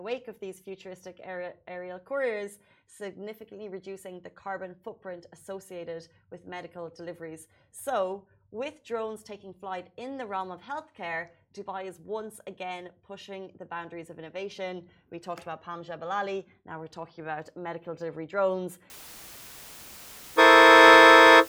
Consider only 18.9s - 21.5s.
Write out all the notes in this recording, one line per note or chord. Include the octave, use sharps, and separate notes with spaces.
E4 A4 A#4 C5 C#6 D#6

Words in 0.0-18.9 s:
wake of these futuristic aer- aerial couriers, significantly reducing the carbon footprint associated with medical deliveries. So, with drones taking flight in the realm of healthcare, Dubai is once again pushing the boundaries of innovation. We talked about Palm Jebel Ali, now we're talking about medical delivery drones.